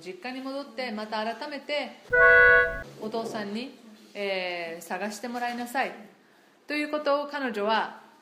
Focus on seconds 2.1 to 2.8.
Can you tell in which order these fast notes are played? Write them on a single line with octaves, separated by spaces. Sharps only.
B4 E5 C#5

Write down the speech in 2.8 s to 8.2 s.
お父さんに、えー、探してもらいなさい。ということを彼女は